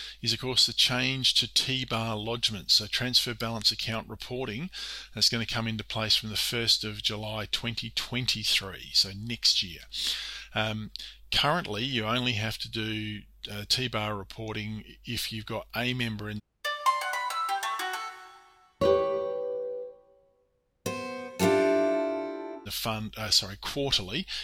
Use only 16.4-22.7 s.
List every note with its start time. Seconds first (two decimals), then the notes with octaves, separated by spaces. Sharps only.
16.65 D5
16.86 C6
17.01 F#5
17.13 B5
17.30 E6
17.49 G4
17.63 A3
17.79 F#4
17.93 A4
18.81 G4 B4 C#5
20.86 B3 C5
21.39 D4 E4 F4 G4 A4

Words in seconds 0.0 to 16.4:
is, of course, the change to T-bar lodgement, so transfer balance account reporting. That's going to come into place from the 1st of July 2023, so next year. Um, currently, you only have to do uh, T-bar reporting if you've got a member in